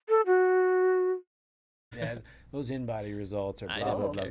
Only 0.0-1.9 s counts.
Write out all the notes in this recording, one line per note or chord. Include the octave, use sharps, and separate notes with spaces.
A4
F#4